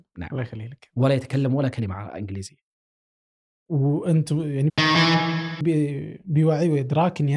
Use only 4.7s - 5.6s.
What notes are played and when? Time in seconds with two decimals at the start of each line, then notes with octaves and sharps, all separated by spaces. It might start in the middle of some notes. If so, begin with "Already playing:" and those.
4.78 D#3
4.95 E3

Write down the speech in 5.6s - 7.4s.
بي- بوعي وادراك إني